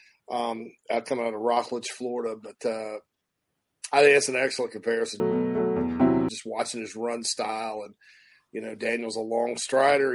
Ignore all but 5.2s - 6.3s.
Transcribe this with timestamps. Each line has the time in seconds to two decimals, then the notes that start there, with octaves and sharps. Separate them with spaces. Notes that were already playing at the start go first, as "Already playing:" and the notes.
Already playing: B2 F#3 A3
5.31 B2
5.55 F#3 A3
5.76 E2
6.00 C3 F#3 C4 E4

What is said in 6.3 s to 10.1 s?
Just watching his run style, and you know, Daniel's a long strider.